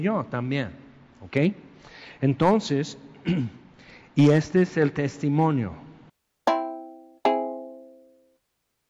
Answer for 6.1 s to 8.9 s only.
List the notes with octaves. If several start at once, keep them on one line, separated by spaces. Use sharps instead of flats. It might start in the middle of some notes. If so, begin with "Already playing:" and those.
C4 E4
C4 E4 G#4